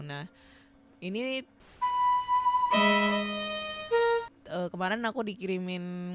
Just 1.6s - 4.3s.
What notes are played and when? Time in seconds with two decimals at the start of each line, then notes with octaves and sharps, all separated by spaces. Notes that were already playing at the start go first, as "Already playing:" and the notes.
1.82 B5
2.71 G#3 D#5 E5
3.10 D#5
3.91 A#4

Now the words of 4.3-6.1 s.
eh, kemarin aku dikirimin